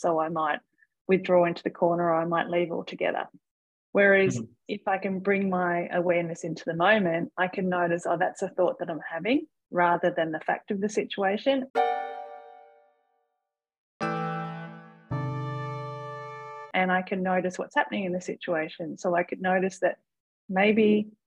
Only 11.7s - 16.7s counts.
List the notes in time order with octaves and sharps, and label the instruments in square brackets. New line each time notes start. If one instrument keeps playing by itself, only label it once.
[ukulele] A#4 D5 F#5 G5
[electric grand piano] E3 A3 [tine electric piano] D5 G5 E6
[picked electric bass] C3 D#3 [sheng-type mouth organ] A4 D5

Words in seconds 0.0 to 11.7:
So I might withdraw into the corner or I might leave altogether. Whereas mm-hmm. if I can bring my awareness into the moment, I can notice, oh, that's a thought that I'm having rather than the fact of the situation.